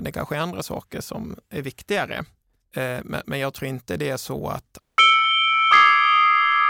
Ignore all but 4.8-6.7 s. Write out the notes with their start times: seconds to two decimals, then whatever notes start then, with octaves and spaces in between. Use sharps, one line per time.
4.98 E6 C#7 D7 G7
5.71 D6 D#6 G#6 C7